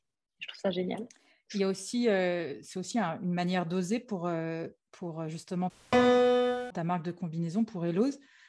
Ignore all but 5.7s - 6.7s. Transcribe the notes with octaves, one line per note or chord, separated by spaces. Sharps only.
B3